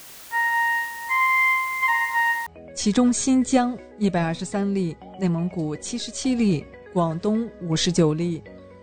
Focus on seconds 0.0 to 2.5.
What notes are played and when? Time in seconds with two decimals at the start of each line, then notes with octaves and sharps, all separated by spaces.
0.33 A#5
1.10 C6
1.82 C6
1.88 A#5
2.13 A#5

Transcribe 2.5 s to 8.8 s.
其中，新疆一百二十三例，内蒙古七十七例，广东五十九例。